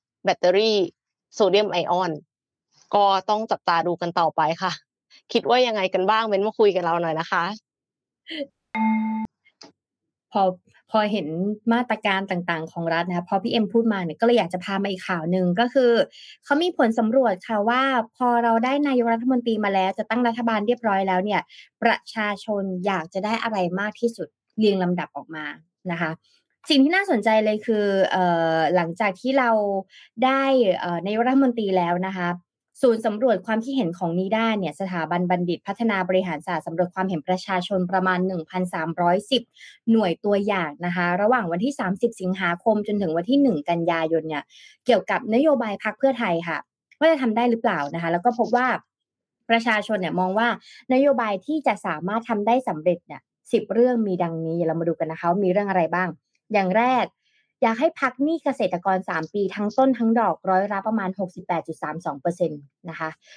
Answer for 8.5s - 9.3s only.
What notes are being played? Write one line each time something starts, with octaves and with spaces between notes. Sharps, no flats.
A3